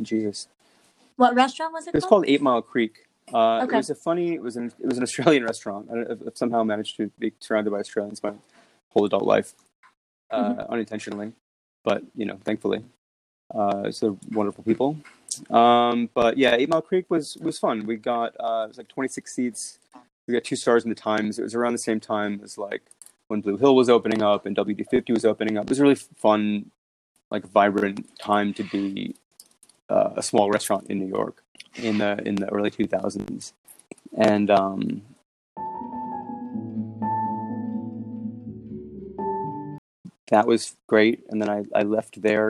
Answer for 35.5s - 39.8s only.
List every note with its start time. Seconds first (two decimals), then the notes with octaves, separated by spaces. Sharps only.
35.57 F#3 A5
35.74 A#5
35.81 B3
35.92 A5
36.06 F#3
36.12 G#5
36.29 B3
36.54 A2
36.77 A2
37.01 A2 A5
37.26 A2
37.50 B3
37.74 A2
37.98 B3
38.23 A2
38.47 D2
38.70 D2
38.95 G3
39.18 G3 A5
39.44 D3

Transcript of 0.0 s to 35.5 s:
Jesus. What restaurant was it? It was called, called Eight Mile Creek. Uh, okay. It was a funny. It was an it was an Australian restaurant. I somehow managed to be surrounded by Australians my whole adult life, uh, mm-hmm. unintentionally, but you know, thankfully, uh, it's a wonderful people. Um, but yeah, Eight Mile Creek was was fun. We got uh, it was like 26 seats. We got two stars in the Times. It was around the same time as like when Blue Hill was opening up and WD50 was opening up. It was a really fun, like vibrant time to be uh, a small restaurant in New York in the in the early 2000s, and um,